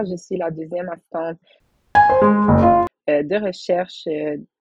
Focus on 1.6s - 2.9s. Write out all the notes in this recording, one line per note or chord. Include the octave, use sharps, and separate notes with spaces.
G#5
C5
G#3
F#1
F4